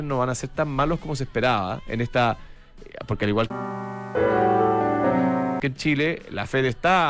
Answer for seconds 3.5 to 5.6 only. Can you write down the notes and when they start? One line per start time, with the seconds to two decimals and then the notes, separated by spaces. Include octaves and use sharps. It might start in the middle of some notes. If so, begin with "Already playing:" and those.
Already playing: B2 G3
4.15 A2 G3 B4
4.32 F#4
4.37 G4
4.59 A4
4.81 D4
5.03 C3 F#3 C5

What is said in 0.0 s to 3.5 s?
no van a ser tan malos como se esperaba en esta porque al igual